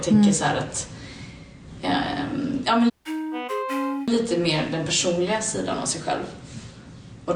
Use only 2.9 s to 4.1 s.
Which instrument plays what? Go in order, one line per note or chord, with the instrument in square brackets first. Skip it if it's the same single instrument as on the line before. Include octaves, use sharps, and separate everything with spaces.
[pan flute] D#4
[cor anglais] B3
[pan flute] G#4 [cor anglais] C5
[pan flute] C#4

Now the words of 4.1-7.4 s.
lite mer den personliga sidan av sig själv. Och